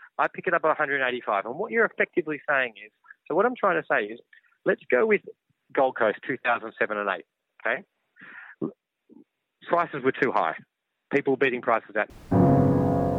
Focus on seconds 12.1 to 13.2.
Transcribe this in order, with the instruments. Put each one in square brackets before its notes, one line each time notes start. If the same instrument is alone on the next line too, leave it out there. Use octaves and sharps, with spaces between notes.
[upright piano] G#1 F#2 C#3 F3 B3